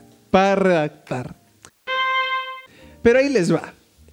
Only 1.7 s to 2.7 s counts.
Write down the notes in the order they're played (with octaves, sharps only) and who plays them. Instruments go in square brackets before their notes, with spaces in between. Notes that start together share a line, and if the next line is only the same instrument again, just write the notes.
[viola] C5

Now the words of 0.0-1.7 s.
para redactar.